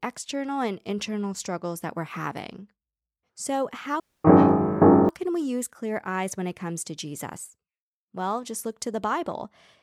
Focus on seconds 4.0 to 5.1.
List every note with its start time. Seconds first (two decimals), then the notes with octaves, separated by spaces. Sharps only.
4.24 G#1 F#2 D#3
4.81 G#1 F#2 D#3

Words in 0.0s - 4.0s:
external and internal struggles that we're having. So, how